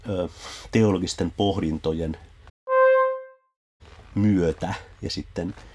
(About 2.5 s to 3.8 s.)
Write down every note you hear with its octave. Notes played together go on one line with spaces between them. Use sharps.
C5